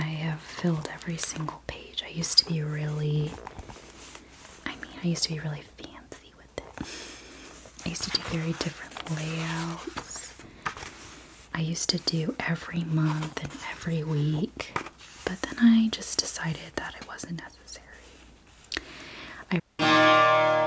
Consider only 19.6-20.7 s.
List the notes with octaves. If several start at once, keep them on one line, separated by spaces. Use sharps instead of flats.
A#2 D#3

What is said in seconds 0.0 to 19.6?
have filled every single page. I used to be really, I mean, I used to be really. I used to do very different layouts. I used to do every month and every week, but then I just decided that it wasn't necessary. I